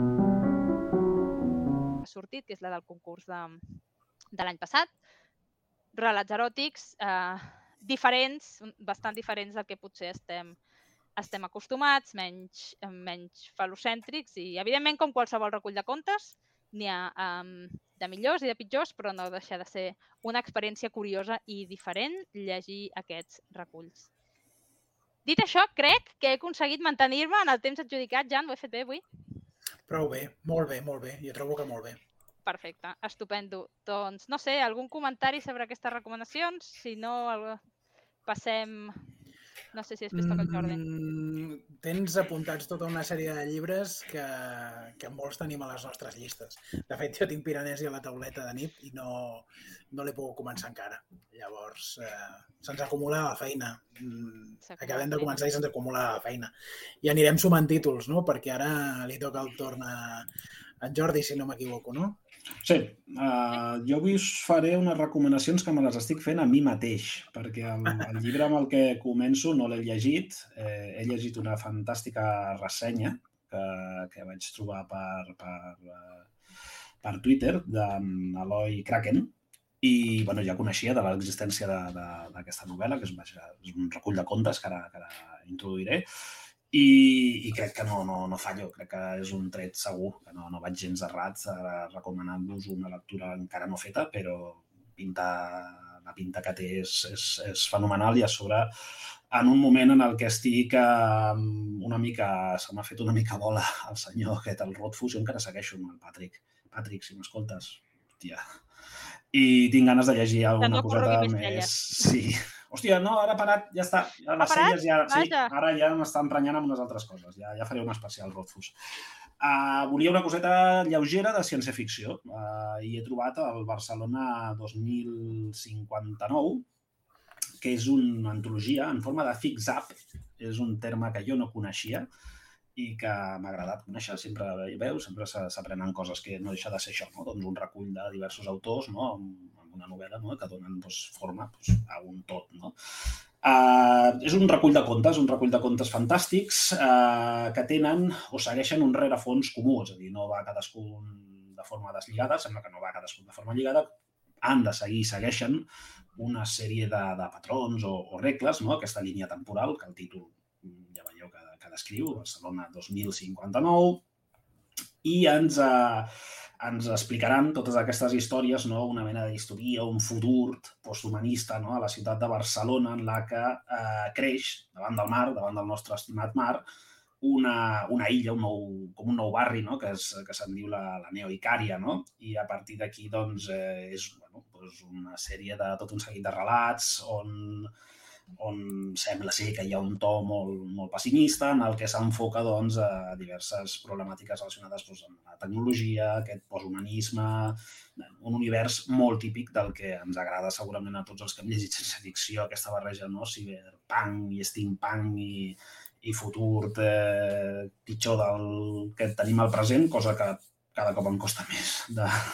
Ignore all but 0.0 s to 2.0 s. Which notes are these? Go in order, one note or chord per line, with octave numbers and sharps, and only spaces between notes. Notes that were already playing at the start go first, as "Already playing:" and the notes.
Already playing: B2
G3
C#4
E4
F#3
C#4
E2
C#3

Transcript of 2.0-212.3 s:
ha sortit, que és la del concurs de, de l'any passat. Relats eròtics eh, diferents, bastant diferents del que potser estem, estem acostumats, menys, menys falocèntrics i, evidentment, com qualsevol recull de contes, n'hi ha um, de millors i de pitjors, però no deixa de ser una experiència curiosa i diferent llegir aquests reculls. Dit això, crec que he aconseguit mantenir-me en el temps adjudicat. Jan, ho he fet bé avui? Prou bé, molt bé, molt bé. Jo trobo que molt bé. Perfecte, estupendo. Doncs, no sé, algun comentari sobre aquestes recomanacions? Si no, el- passem... No sé si després toca el Jordi. Mm, tens apuntats tota una sèrie de llibres que, que molts tenim a les nostres llistes. De fet, jo tinc Piranesi a la tauleta de nit i no, no l'he pogut començar encara. Llavors, eh, se'ns acumula la feina. Mm, acabem de començar i se'ns acumula la feina. I anirem sumant títols, no? Perquè ara li toca el torn a en Jordi, si no m'equivoco, no? Sí, uh, jo avui us faré unes recomanacions que me les estic fent a mi mateix, perquè el, el llibre amb el que començo no l'he llegit. Eh, he llegit una fantàstica ressenya que, que vaig trobar per, per, eh, per Twitter d'en Eloi Kraken i bueno, ja coneixia de l'existència d'aquesta novel·la, que és, és un recull de contes que ara, que ara introduiré, i, i crec que no, no, no fallo, crec que és un tret segur, que no, no vaig gens errat recomanant-vos una lectura encara no feta, però pinta, la pinta que té és, és, és fenomenal i a sobre en un moment en el que estic una mica, se m'ha fet una mica bola el senyor aquest, el Rothfuss, jo encara segueixo amb el Patrick. Patrick, si m'escoltes, hòstia. I tinc ganes de llegir alguna no coseta més més. Sí. Hòstia, no, ara parat, ja està. Ja les parat? ja, sí, Vaja. ara ja m'està emprenyant amb unes altres coses. Ja, ja faré un especial Rothfuss. Uh, volia una coseta lleugera de ciència-ficció uh, i he trobat el Barcelona 2059, que és una antologia en forma de fix-up. És un terme que jo no coneixia i que m'ha agradat conèixer. Sempre veus, sempre se- s'aprenen coses que no deixa de ser això, no? doncs un recull de diversos autors no? Una novel·la no? que donen doncs, forma doncs, a un tot. No? Uh, és un recull de contes, un recull de contes fantàstics uh, que tenen o segueixen un rerefons comú, és a dir, no va cadascun de forma deslligada, sembla que no va cadascun de forma lligada, han de seguir, segueixen una sèrie de, de patrons o, o regles, no? aquesta línia temporal, que el títol mm, ja veieu que, que descriu, Barcelona 2059, i ens, eh, ens explicaran totes aquestes històries, no? una mena de història, un futur posthumanista no? a la ciutat de Barcelona en la que eh, creix davant del mar, davant del nostre estimat mar, una, una illa, un nou, com un nou barri, no? que, es, que se'n diu la, la Neoicària, no? i a partir d'aquí doncs, eh, és bueno, doncs una sèrie de tot un seguit de relats on, on sembla ser que hi ha un to molt, molt pessimista en el que s'enfoca doncs, a diverses problemàtiques relacionades doncs, amb la tecnologia, aquest posthumanisme, un univers molt típic del que ens agrada segurament a tots els que hem llegit sense ficció, aquesta barreja no? cyberpunk i steampunk i, i futur eh, pitjor del que tenim al present, cosa que cada cop em costa més de,